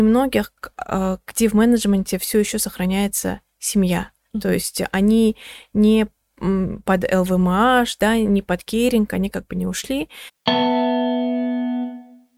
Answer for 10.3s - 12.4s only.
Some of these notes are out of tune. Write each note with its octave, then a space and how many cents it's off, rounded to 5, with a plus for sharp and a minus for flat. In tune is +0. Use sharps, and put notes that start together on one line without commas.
B3 +0 E5 +0 A5 +20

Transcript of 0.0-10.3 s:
немногих, э, где в менеджменте все еще сохраняется семья. Mm-hmm. То есть они не под LVMH, да, не под Керинг, они как бы не ушли.